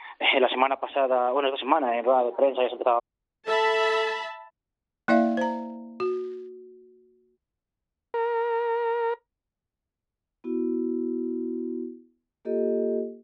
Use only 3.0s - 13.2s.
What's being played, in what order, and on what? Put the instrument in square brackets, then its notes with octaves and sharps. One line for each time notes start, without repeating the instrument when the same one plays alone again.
[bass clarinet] A4 [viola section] E5 A5 B5
[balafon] A#3 E4 D5 E5 F5
C5 A#5
F#4
[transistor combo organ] A#4
[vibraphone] B3 E4 F#4
A#3 F4 G4 A4 D#5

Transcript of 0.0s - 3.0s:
eh, la semana pasada, bueno, esta semana, en rueda de prensa ya se empezado a